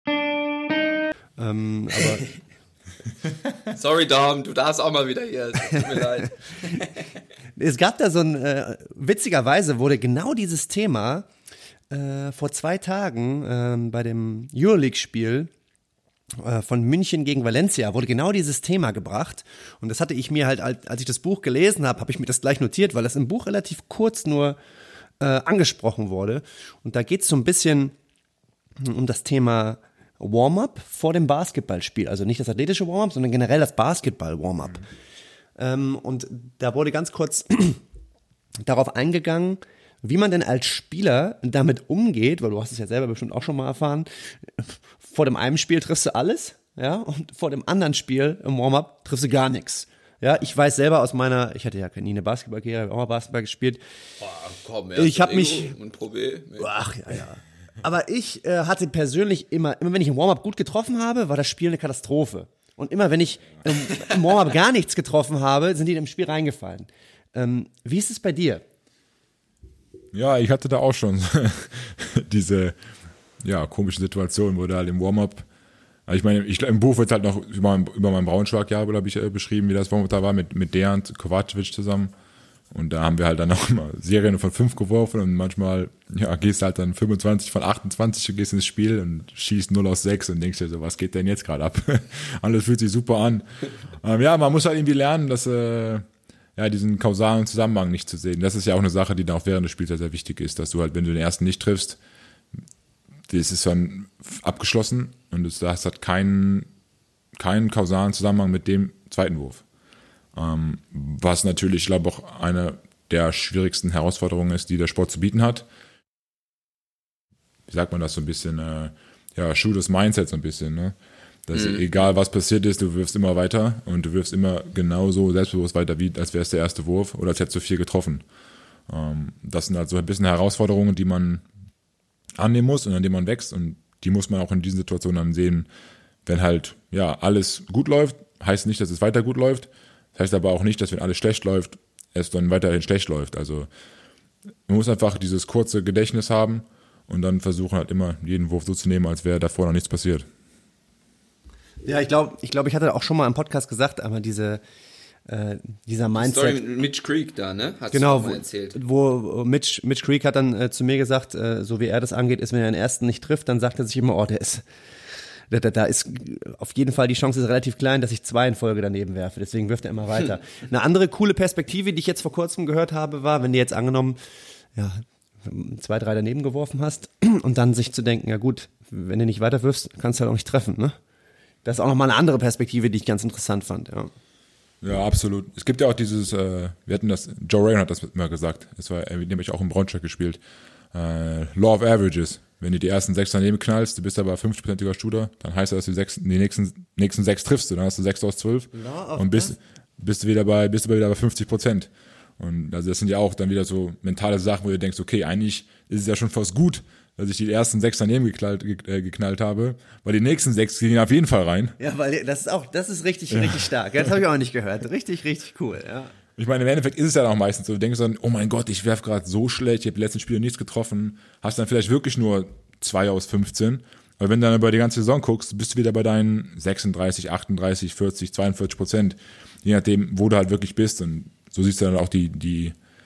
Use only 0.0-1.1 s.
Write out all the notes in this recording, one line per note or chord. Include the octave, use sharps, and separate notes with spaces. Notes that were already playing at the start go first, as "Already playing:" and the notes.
D4
D#4